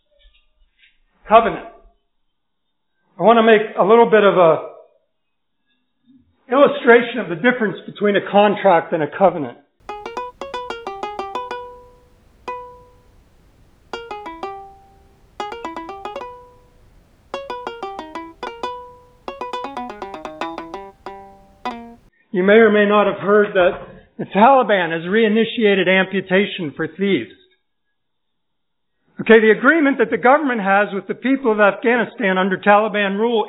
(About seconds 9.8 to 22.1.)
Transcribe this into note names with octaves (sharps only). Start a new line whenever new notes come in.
G#4
A#4
B4
C#5
B4
A#4
G4
G#4
G4
B4
B4
B4
A#4
G#4
E4
G4
G#4
A#4
E4
E4
G4
G#4
C#5
B4
C#5
B4
A#4
G4
D#4
E4
B4
A#4
B4
C#5
B4
B4
C#4
B3
G#3
G3
D#3
D#3
E3
E3
G3
G3
B3
A#3